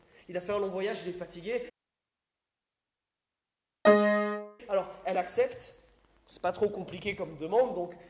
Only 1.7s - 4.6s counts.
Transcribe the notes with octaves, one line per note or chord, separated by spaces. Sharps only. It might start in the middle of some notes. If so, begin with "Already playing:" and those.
G#3 D#5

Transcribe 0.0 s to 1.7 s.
Il a fait un long voyage, il est fatigué.